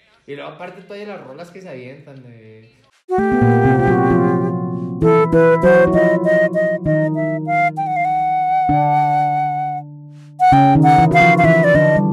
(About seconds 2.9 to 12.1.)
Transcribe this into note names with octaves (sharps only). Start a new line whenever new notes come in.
F#4
A3 G4
B3
A#2 A#3
C3 C4
F4
F#3 F#4
F3 F4
E3 E4 A4
E3 E4 B4
F#3 F#4 C5
E4
F3 F4 D#5
D#5
D#5
D#3 D#4 D#5
E5
F5
G5
F#5
F5
F#5
D3 D4
F#5
C#3 C#4 G5
D#3 D#4
F#5
E3 E4
F#4 F5
F3 F4
F5
E3 E4 E5
D5
D3 D4 D#5
G3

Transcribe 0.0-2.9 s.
Y luego, aparte, todavía las rolas que se avientan de.